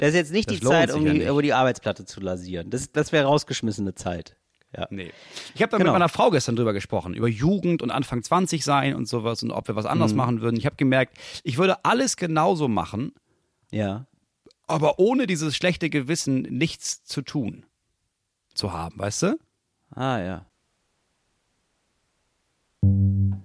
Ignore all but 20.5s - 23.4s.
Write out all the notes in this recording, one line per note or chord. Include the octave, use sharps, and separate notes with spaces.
G2